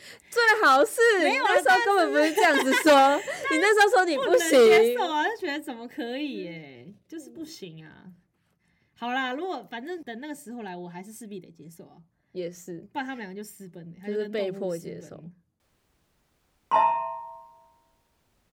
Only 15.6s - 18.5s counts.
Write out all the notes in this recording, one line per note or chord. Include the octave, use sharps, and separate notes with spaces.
E5 A5 A#5 C6